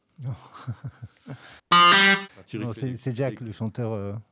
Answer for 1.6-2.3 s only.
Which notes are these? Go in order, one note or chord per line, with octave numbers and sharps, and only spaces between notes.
F3
G3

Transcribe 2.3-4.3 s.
Non, c'est Jack, le chanteur, euh,